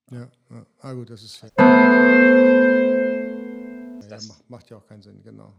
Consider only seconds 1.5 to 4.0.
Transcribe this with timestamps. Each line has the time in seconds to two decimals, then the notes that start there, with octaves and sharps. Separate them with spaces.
1.58 A3 B3 C5